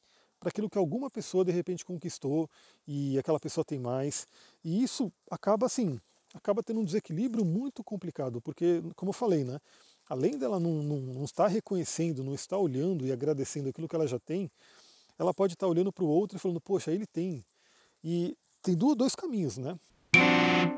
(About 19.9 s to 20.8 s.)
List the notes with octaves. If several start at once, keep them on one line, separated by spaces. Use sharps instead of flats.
F3 C4 D4 F#4 D7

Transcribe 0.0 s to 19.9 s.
para aquilo que alguma pessoa de repente conquistou e aquela pessoa tem mais. E isso acaba assim, acaba tendo um desequilíbrio muito complicado, porque, como eu falei, né, além dela não, não, não estar reconhecendo, não estar olhando e agradecendo aquilo que ela já tem, ela pode estar olhando para o outro e falando, poxa, ele tem. E tem dois caminhos, né?